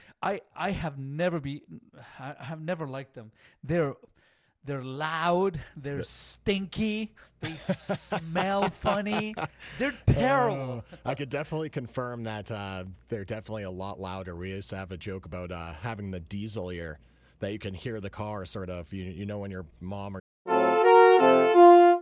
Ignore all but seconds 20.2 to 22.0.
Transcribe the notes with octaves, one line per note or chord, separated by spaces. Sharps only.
A2 F#3 C4 F4 A4
F#4 A#4
C3 F3 C4 F4 A4
F4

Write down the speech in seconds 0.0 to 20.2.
I I have never be I have never liked them. They're they're loud. They're stinky. They smell funny. They're terrible. Uh, I could definitely confirm that uh, they're definitely a lot louder. We used to have a joke about uh, having the diesel ear that you can hear the car sort of you you know when your mom or